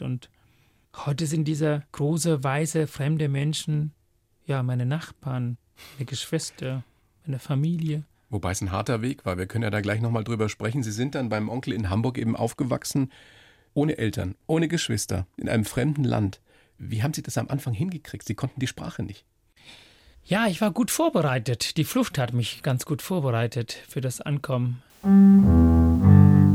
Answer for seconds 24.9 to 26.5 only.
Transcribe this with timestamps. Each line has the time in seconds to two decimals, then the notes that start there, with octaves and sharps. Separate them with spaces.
25.04 G3
25.43 E2
26.00 G2 D3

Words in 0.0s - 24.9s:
Und heute sind diese große, weiße, fremde Menschen, ja, meine Nachbarn, meine Geschwister, meine Familie. Wobei es ein harter Weg war. Wir können ja da gleich nochmal drüber sprechen. Sie sind dann beim Onkel in Hamburg eben aufgewachsen, ohne Eltern, ohne Geschwister, in einem fremden Land. Wie haben Sie das am Anfang hingekriegt? Sie konnten die Sprache nicht. Ja, ich war gut vorbereitet. Die Flucht hat mich ganz gut vorbereitet für das Ankommen.